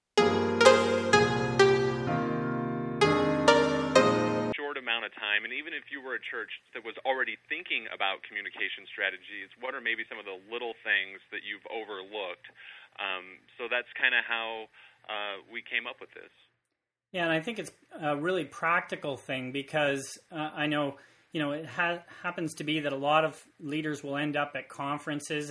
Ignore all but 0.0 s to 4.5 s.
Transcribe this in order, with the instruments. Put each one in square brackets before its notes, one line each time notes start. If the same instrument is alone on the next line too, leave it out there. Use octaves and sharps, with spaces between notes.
[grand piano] G2 F3 A#3 [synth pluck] G#4
[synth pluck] A#4
G#4 C5
[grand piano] C2 A#2 F3 [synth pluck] G#4
[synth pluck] G4
[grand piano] C3 D#3 A#3 F4
[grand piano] F2 D#3 G#3 D4 [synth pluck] G#4
[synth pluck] A#4 D5
[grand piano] A#2 F3 G#3 D#4 [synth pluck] C5 D#5